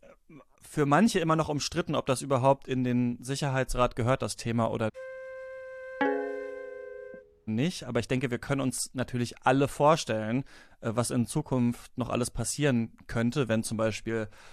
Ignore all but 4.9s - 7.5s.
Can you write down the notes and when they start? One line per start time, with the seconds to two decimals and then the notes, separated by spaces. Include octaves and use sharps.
4.95 C5
6.01 C#4 G#4 B4